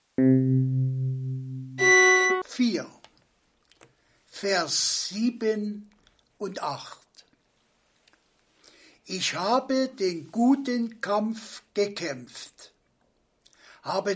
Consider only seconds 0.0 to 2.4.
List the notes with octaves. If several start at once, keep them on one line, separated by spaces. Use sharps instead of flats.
C3
F#4 B6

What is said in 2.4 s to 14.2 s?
4, Vers 7 und 8. Ich habe den guten Kampf gekämpft, habe